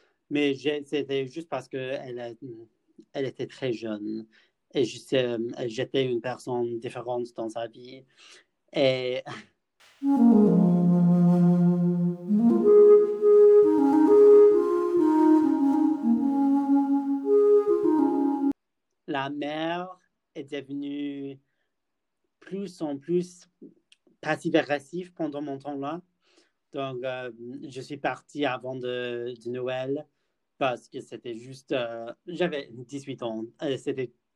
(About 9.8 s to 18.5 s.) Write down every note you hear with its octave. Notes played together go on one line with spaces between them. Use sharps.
C#4
A#3
G#3
F3
G#3
A#3
F4
G#4
G#4
D#4
C#4
D#4
G#4
F4
D#4
C#4
C#4
D#4
A#3
C#4
G#4
F4
D#4
C#4